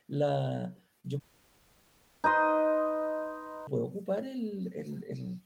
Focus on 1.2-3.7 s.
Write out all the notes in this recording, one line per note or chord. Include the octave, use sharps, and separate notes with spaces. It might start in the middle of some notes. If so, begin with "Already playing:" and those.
D#4 B4 D#5 C6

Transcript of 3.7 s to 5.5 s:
puedo ocupar el,